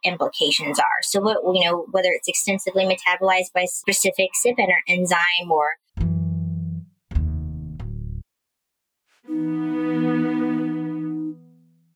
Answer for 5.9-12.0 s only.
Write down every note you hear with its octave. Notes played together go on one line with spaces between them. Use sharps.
F#2 E3
F1 D#2
D1
E3 B3 D#4